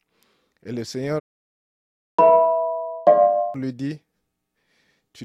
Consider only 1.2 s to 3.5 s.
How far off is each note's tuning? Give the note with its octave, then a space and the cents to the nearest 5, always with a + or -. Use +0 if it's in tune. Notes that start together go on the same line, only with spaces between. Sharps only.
B4 -35 E5 -5 B5 -15
D5 +25 F5 +0 C6 +20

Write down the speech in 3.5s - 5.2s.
lui dit, tu